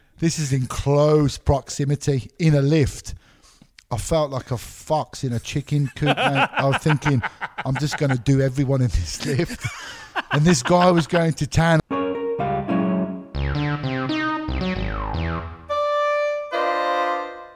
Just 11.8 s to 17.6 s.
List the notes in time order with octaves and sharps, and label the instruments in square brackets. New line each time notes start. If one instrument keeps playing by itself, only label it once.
[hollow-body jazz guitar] C#4 A#4 C#5
A#4
C#2 G3 F5
F#3 G#3 C#4 E4
[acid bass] C#2
D3
C3
D#4
C2
F#3
G#1
E2
[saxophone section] D5
D4 F4 B4 C5 D5 D#5